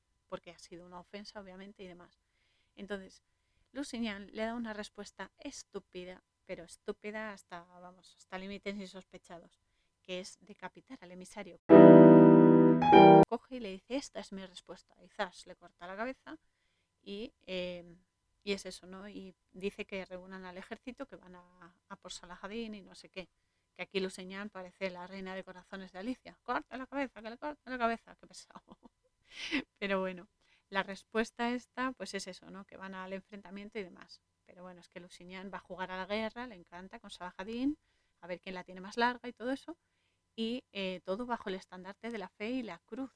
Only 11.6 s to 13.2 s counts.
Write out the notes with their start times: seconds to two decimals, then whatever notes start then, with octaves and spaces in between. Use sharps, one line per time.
11.69 E3 G3 B3 D#4 E5
12.82 G#5
12.92 E3 G3 A#3 G5